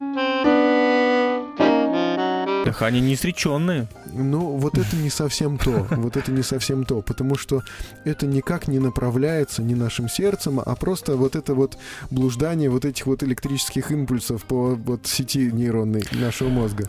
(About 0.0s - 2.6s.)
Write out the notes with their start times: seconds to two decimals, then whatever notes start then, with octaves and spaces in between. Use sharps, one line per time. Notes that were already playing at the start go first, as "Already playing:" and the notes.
Already playing: C#4
0.16 C4
0.44 B3 D4
1.59 F3 G3 A#3 C#4 D#4
1.88 F3
2.17 F#3
2.46 G3